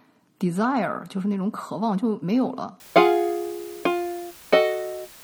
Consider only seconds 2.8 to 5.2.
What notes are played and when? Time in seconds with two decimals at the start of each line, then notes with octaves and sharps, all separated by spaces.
2.96 F4 G#4 F5 F#5
3.85 F4
4.52 F#4 A4 D#5